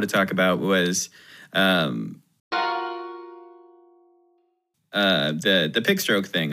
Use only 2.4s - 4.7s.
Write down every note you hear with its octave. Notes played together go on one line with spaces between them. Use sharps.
F4 F#4 A#4 F5 F#5